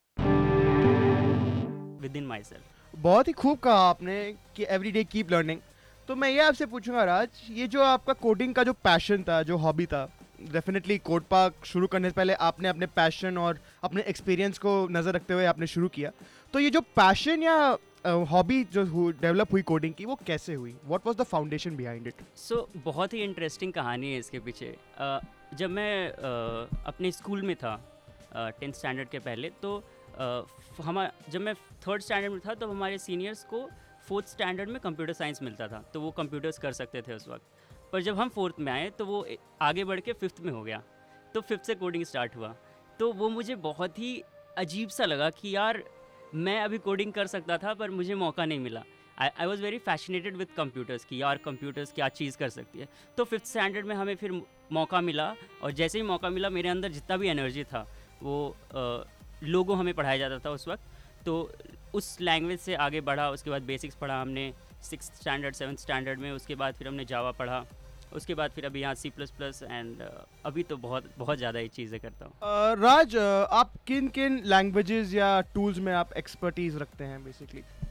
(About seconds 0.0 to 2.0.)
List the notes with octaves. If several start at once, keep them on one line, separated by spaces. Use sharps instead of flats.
E1 D3 G3
G2 A#2 B3